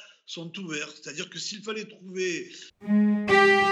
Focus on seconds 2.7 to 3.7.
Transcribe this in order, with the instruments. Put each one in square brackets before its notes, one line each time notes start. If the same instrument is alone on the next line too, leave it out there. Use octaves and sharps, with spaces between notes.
[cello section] G#3
G4